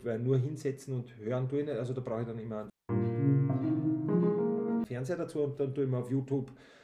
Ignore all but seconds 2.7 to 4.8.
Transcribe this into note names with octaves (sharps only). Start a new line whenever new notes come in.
G2 A#2
C#3
C3
D#3
D#3
F3 G#3
G#3
A#3
A#3
A#3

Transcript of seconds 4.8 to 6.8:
Fernseher dazu und dann tue ich mir auf YouTube